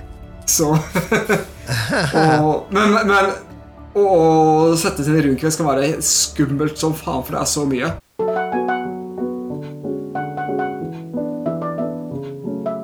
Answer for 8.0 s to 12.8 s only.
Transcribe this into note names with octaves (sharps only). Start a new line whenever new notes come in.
F#3 A4
E5
F#5
B3 F#4 G#5
F#5
F#3
B3 F#4
D3
G#3 C#4 F#4
D3 F#5
F#5
G#3 C#4 F#4
F#5
E3
B3 D4
E3 E5
D5
B3 D4 E5
C#3
F#3 A3 C#4
E5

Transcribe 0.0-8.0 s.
Så og, Men, men å sette sin i skal kan være skummelt som faen, for det er så mye.